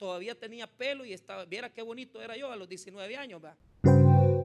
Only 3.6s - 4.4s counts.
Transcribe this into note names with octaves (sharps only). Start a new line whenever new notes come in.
G2 C#3 F#4 B4 C5 G5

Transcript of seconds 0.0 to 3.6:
Todavía tenía pelo y estaba, viera qué bonito era yo a los 19 años,